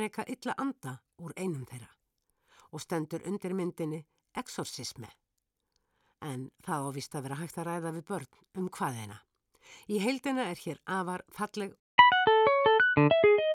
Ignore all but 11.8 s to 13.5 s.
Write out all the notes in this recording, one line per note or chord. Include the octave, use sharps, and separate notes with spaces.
B5
F#5
A4
C#5
A4
F#6
D3
E5
G#4
D#5